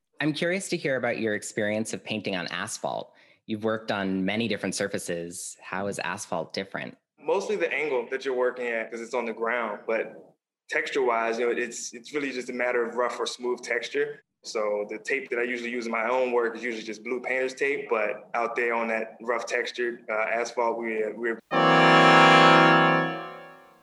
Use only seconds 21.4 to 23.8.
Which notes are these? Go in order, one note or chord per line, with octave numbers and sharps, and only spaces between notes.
E3 F#3 A#3 C4 C#5 D5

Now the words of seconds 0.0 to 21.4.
I'm curious to hear about your experience of painting on asphalt. You've worked on many different surfaces. How is asphalt different? Mostly the angle that you're working at because it's on the ground, but texture wise, you know, it's it's really just a matter of rough or smooth texture. So the tape that I usually use in my own work is usually just blue painter's tape, but out there on that rough textured uh, asphalt, we we were able